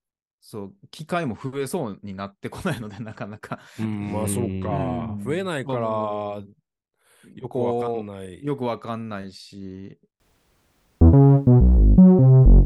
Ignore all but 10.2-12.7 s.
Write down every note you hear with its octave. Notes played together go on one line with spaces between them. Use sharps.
E2
C#3
B2
B1
G#1
F#3
C3
F#1